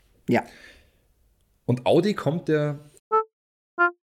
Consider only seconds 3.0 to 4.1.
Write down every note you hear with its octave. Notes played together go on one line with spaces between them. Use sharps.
A4
F4